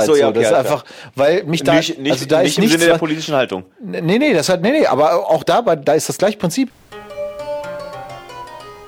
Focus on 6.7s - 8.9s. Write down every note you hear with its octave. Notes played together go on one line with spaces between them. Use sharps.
G#3
D5
D4
F3
C#5
C3
F4
B4
D#4
G#4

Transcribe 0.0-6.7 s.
Ach so, ja, okay, das ist einfach, weil mich da, nicht, nicht, also da nicht ist im nichts, Sinne der politischen Haltung. Nee, nee, das hat, nee, nee, aber auch da, da ist das gleiche Prinzip.